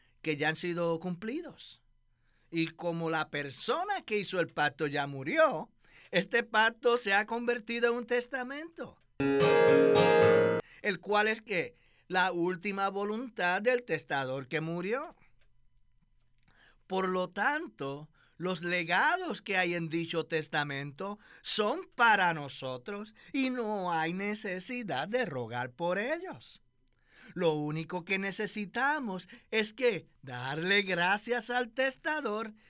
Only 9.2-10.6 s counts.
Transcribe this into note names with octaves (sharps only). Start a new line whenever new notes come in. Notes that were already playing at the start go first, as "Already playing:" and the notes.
Already playing: C#3
F3 A#3 D#4 G#4
C#3
F3 A#3 D#4 G#4
A2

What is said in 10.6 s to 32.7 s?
el cual es que la última voluntad del testador que murió. Por lo tanto, los legados que hay en dicho testamento son para nosotros y no hay necesidad de rogar por ellos. Lo único que necesitamos es que darle gracias al testador